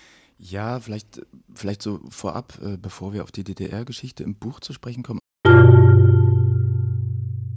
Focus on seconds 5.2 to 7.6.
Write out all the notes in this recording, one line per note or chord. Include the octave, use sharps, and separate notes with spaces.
G2 B2 F4 F#4 A5 F6